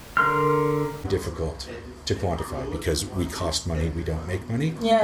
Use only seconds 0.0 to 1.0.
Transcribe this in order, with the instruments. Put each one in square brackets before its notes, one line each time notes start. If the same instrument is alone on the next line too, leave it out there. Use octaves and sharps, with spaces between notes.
[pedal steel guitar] D3 A#4 C6 F6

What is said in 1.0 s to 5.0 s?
difficult to quantify because we cost money, we don't make money, Yeah,